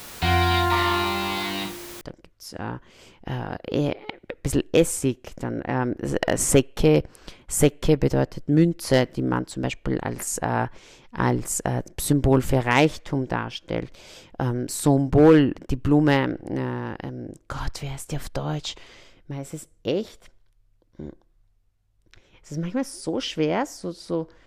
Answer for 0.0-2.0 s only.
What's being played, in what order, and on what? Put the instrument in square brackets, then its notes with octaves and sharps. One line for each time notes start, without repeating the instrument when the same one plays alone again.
[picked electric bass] F2 [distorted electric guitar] A#3 [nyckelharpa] F4 [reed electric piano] F#5
[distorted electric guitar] G2 [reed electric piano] A#5 D6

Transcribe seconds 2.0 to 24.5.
Dann gibt es äh, äh, bisschen Essig, dann ähm, äh, Säcke. Säcke bedeutet Münze, die man zum Beispiel als, äh, als äh, Symbol für Reichtum darstellt. Ähm, Symbol, die Blume, äh, ähm, Gott, wie heißt die auf Deutsch? Es ist echt es ist manchmal so schwer, so, so